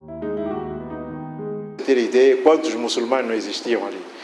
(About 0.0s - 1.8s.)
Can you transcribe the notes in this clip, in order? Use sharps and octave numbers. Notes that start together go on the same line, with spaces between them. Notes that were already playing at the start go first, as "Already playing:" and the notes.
Already playing: D#2
E4
G#3 D#4
E4
G4
D#2 F#4
B3
D#4
D#3
G#3